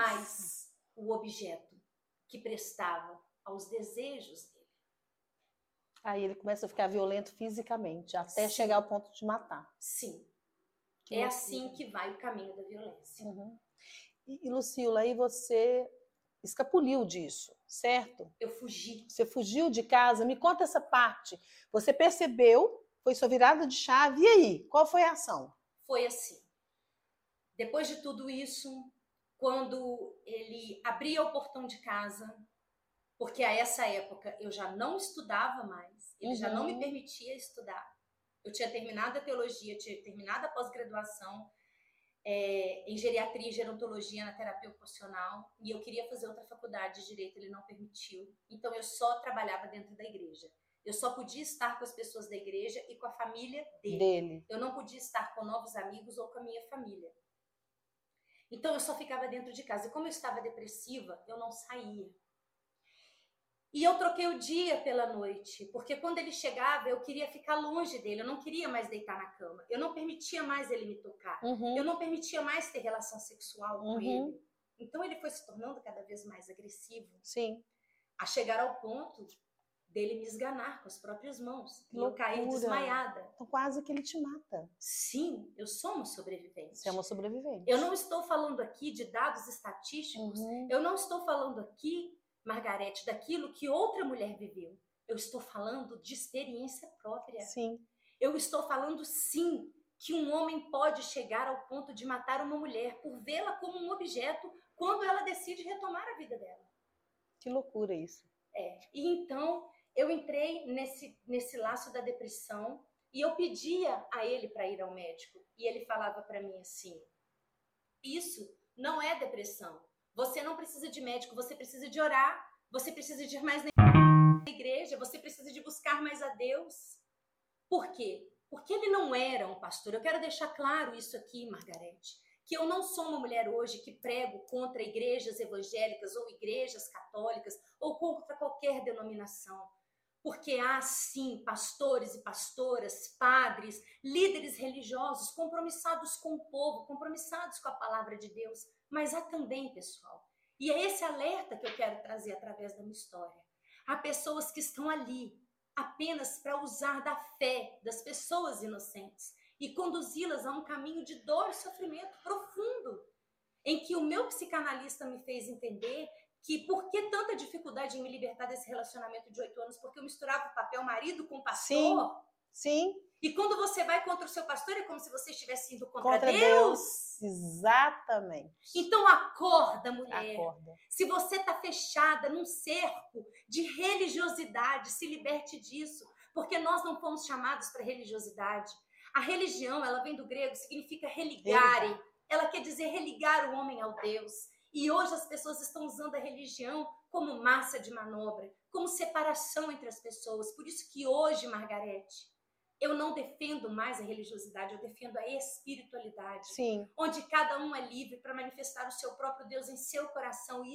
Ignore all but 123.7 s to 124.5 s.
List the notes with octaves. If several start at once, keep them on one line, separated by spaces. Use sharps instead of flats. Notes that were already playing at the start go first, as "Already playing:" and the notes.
G#2
C#3
D#3